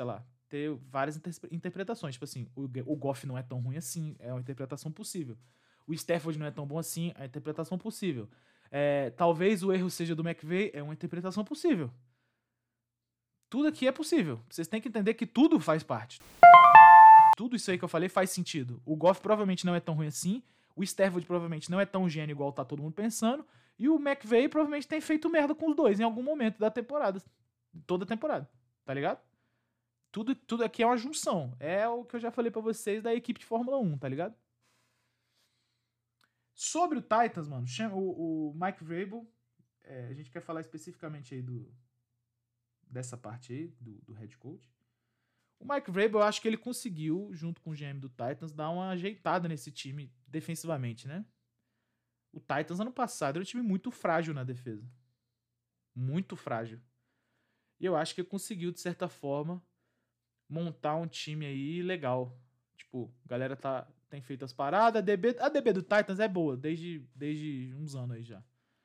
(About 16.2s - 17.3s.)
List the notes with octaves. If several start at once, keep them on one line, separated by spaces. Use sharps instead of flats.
F5
C6
D6
A5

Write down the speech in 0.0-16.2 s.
lá, ter várias inter- interpretações. Tipo assim, o, o Goff não é tão ruim assim, é uma interpretação possível. O Stafford não é tão bom assim, é uma interpretação possível. É, talvez o erro seja do McVay, é uma interpretação possível. Tudo aqui é possível. Vocês têm que entender que tudo faz parte.